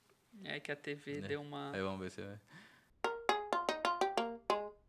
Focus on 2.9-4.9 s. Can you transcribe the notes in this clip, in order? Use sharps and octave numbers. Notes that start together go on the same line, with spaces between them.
A#4
G#4
F4
D#4
F4
G4
A#3
G#3